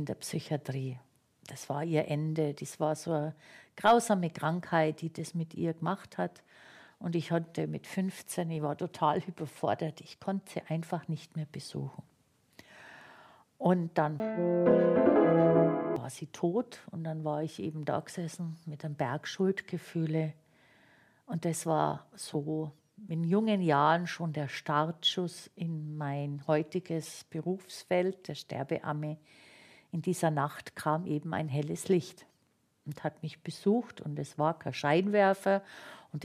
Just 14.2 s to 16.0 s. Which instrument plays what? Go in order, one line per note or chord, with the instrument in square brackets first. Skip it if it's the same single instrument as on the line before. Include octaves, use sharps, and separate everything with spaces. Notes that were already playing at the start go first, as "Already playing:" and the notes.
Already playing: [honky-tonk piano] A3
[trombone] F3
[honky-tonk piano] G#3 B3
A3 C4
D4 F4
E4 G#4
[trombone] E3
[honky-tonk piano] E4
D4 F4